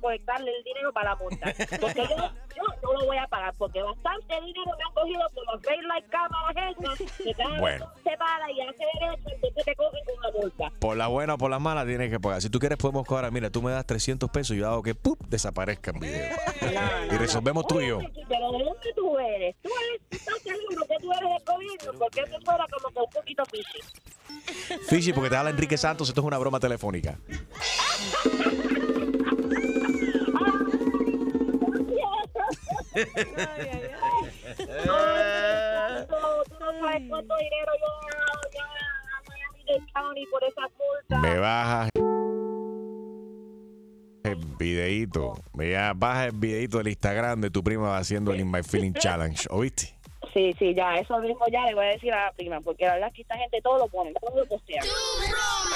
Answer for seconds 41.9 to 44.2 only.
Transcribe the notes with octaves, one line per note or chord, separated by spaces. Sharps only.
G#3 F#4 A4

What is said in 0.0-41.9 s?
conectarle el dinero para la multa. Porque yo, yo no lo voy a pagar porque bastante dinero me han cogido por los red light cámaras que cada Bueno. se para y hace derecho entonces te cogen con la multa. Por la buena o por la mala tienes que pagar. Si tú quieres podemos cobrar. Mira, tú me das 300 pesos y yo hago que ¡pup! desaparezca el video. Y resolvemos tú y yo. Pero ¿de dónde tú eres? Tú eres, tú estás seguro que tú eres del gobierno porque eso fuera como que poquito fishy. Fishy, porque te habla Enrique Santos. Esto es una broma telefónica. Tú no sabes cuánto dinero yo yo a Miami-Dade County por esas multas. Me bajas